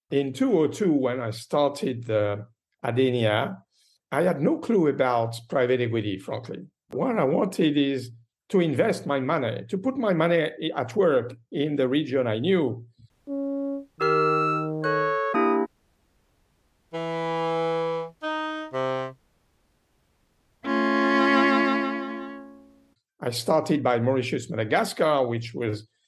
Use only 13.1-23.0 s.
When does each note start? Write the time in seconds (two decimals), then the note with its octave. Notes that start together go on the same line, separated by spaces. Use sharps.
13.28 C#4
14.01 D#3 G4 A#4 E6 F6
14.84 A4 C#5 F#6
15.34 A#3 D4 E4 G4 D#6
16.94 E3
18.23 D#4
18.73 C3
20.65 A3 C#4 F4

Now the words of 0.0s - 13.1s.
In 2002, when I started uh, Adenia, I had no clue about private equity, frankly. What I wanted is to invest my money, to put my money at work in the region I knew.